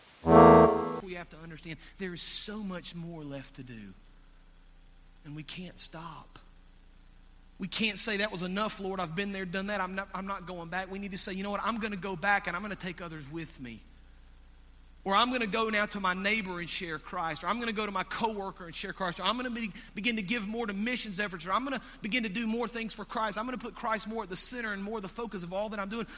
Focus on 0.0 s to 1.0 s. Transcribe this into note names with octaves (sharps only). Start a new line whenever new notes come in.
E2 A3 A#3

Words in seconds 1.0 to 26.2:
what we have to understand there is so much more left to do. And we can't stop. We can't say, That was enough, Lord. I've been there, done that. I'm not, I'm not going back. We need to say, You know what? I'm going to go back and I'm going to take others with me. Or I'm going to go now to my neighbor and share Christ. Or I'm going to go to my coworker and share Christ. Or I'm going to be, begin to give more to missions efforts. Or I'm going to begin to do more things for Christ. I'm going to put Christ more at the center and more the focus of all that I'm doing.